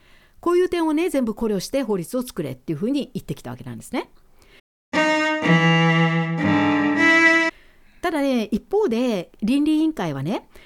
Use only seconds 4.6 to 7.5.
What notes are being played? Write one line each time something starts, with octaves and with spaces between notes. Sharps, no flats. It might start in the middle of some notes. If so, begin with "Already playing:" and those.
D#4
E3
G#2 D3
E4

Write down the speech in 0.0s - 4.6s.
こういう点をね、全部考慮して法律を作れっていうふうに言ってきたわけなんですね。